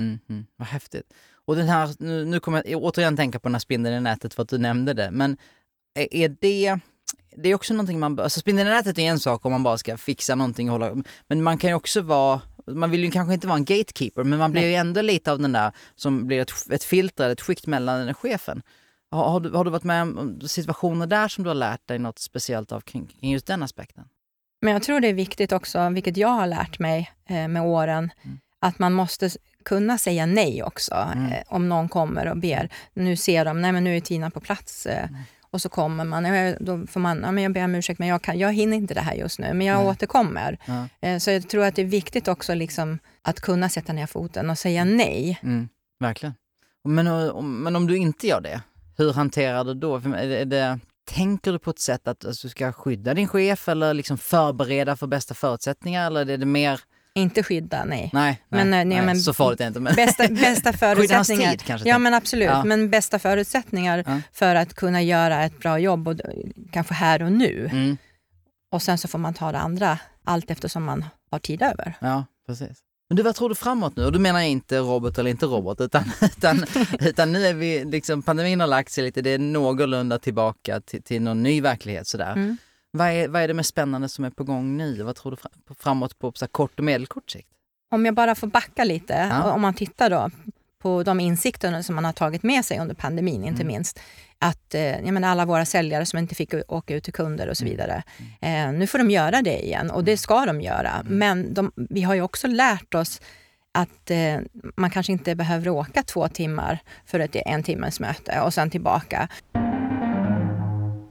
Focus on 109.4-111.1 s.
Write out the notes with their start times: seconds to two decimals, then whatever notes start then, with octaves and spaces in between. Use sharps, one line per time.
109.55 G2 A#3
109.72 C4
109.90 G2 C4
110.01 A#3
110.13 G3
110.24 G#2 G#3
110.36 F3
110.59 G#2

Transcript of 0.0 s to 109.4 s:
Mm, mm. Vad häftigt. Och den här, nu, nu kommer jag återigen tänka på den här spindeln i nätet för att du nämnde det, men är, det det är också någonting man, alltså spindeln i nätet är en sak om man bara ska fixa någonting och hålla, men man kan ju också vara, man vill ju kanske inte vara en gatekeeper, men man blir Nej. ju ändå lite av den där som blir ett, ett filter, ett skikt mellan chefen. Har, har, du, har du varit med om situationer där som du har lärt dig något speciellt av kring, kring just den aspekten? Men jag tror det är viktigt också, vilket jag har lärt mig eh, med åren, Mm. att man måste kunna säga nej också. Mm. Eh, om någon kommer och ber, nu ser de, nej men nu är Tina på plats. Eh, Mm. Och så kommer man, då får man, ja, men jag ber om ursäkt men jag, kan, jag hinner inte det här just nu, men jag Nej. återkommer. Ja. Eh, så jag tror att det är viktigt också liksom, att kunna sätta ner foten och säga nej. Mm, verkligen. Men, om- men om du inte gör det, hur hanterar du då? Är det, tänker du på ett sätt att alltså, du ska skydda din chef eller liksom förbereda för bästa förutsättningar eller är det mer, Inte skydda, nej. nej, nej, Men, eh, nej, men- så farligt är det inte. Men, Bästa, bästa förutsättningar. tid kanske? Ja tänk- men absolut, Ja. men bästa förutsättningar Ja. för att kunna göra ett bra jobb, och d- kanske här och nu. mm, Och sen så får man ta det andra allt eftersom man har tid över. ja, precis. Men du, vad tror du framåt nu? Och då menar jag inte robot eller inte robot, utan, utan, utan nu är vi, liksom, pandemin har lagt sig lite, det är någorlunda tillbaka till, till någon ny verklighet sådär. Mm. Vad, är, vad är det mest spännande som är på gång nu? Vad tror du framåt på så kort och medelkort sikt? Om jag bara får backa lite, Ja. om man tittar då på de insikterna som man har tagit med sig under pandemin, inte Mm. minst. Att eh, jag menar, alla våra säljare som inte fick åka ut till kunder och så Mm. vidare. Eh, nu får de göra det igen och det ska de göra. Mm. Men de, vi har ju också lärt oss att eh, man kanske inte behöver åka två timmar för ett en timmes möte och sen tillbaka.